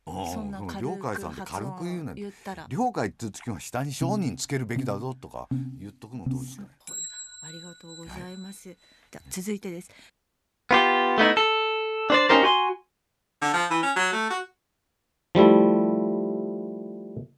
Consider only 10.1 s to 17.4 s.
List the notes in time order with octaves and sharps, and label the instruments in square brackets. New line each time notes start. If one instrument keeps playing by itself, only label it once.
[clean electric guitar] B3 F4 G4
A3 B3 D#4 E4
A4
D4 C5 D5
C#4 D#4 F4 G4 A#4 C5
F#4 G#5 C6
[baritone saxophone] D3
F3
E3
C#4
F#3
A3
F#4
[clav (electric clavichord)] F3 G3 A3 E4